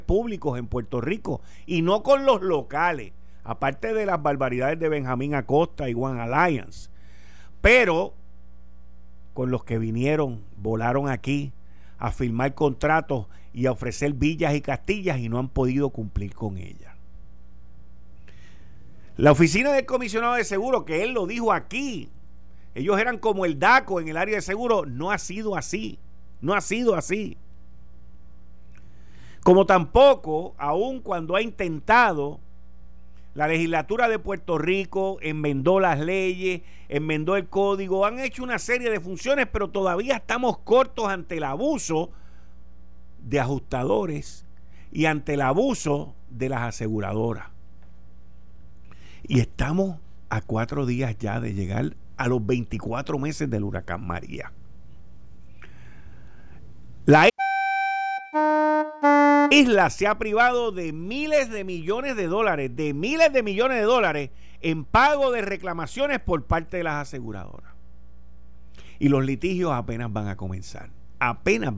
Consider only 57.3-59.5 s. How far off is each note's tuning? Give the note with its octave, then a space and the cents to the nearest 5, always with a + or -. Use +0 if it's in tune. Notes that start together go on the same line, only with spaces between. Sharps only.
G5 -15
D#4 -30
D4 -25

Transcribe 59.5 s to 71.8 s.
isla se ha privado de miles de millones de dólares, de miles de millones de dólares en pago de reclamaciones por parte de las aseguradoras. Y los litigios apenas van a comenzar. Apenas